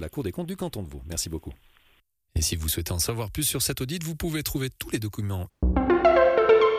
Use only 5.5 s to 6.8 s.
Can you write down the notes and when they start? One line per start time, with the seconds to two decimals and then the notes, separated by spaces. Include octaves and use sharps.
5.63 B1
5.76 C4
5.90 F4
6.05 E5
6.16 C5
6.38 A4
6.49 A4
6.61 C6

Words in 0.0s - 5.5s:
la Cour des comptes du canton de Vaud. Merci beaucoup. Et si vous souhaitez en savoir plus sur cet audit, vous pouvez trouver tous les documents